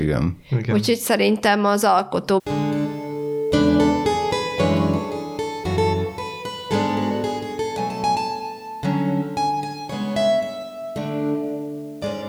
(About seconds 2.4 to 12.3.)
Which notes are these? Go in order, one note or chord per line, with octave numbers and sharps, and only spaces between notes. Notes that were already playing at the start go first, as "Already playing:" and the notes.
D3 G#3 D4 G#4
A4
E2 C#3 G#3 D4 B4
A4
G#4
B4
F#2 C#3 E3 G#3 D4 C#5
G#4
A4
G#4
A4
F#2 C#3 E3 F#4
A4
B4
B4
G#2 G#3 B3 D4 A4
F#4
G#4
G#4
A4
B2 F#3 A3 G#5
A5
G#5
A5
D3 F#3 C#4
G#5
G#5
C#3 G#3 B3 C#5
E5
E5
D3 A3 D4
G#2 G#3 C#4 D5